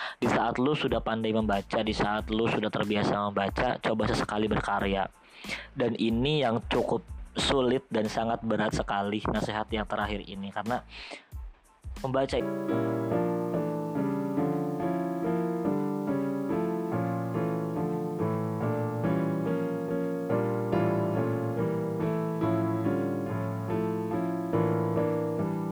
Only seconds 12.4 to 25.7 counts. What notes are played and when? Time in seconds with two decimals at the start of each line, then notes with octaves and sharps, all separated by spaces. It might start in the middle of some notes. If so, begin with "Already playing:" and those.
Already playing: C#3 G3 C#4 E4
12.68 A#2 G3 A#3 C#4 E4
13.11 F3 A#3 D4 F4
13.53 E3 A3 D4
13.95 C#3 G3 D4
14.37 D3 F3 C#4
14.80 F3 C#4 E4
15.22 F3 A#3 E4
15.65 D3 G3 D4
16.07 C#3 G3 C#4
16.49 F3 A3 E4
16.92 A#2 F3 C#4 F4
17.34 E3 A3 C#4 F4
17.76 D3 F3 A3
18.19 A2 E3 A3
18.61 A#2 A3 D4
19.04 E3 G3 C#4 F4
19.45 F3 A#3 C#4
19.88 F3 A#3 C#4
20.29 A#2 G3 A#3 D4 F4
20.72 A2 E3 G3 D4 F4
21.15 A#2 A3 C#4 F4
21.57 E3 G3 A#3
21.99 E3 A3 E4
22.41 A2 F3 C#4 E4
22.84 D3 G3 C#4 F4
23.26 A2 F3 C#4 F4
23.68 F3 A3 E4
24.11 F3 C#4 E4
24.53 A2 E3 A#3 D4 F4
24.96 E3 A#3 D4
25.38 E3 G3 D4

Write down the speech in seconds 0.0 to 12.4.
di saat lu sudah pandai membaca di saat lu sudah terbiasa membaca coba sesekali berkarya dan ini yang cukup sulit dan sangat berat sekali nasihat yang terakhir ini karena membaca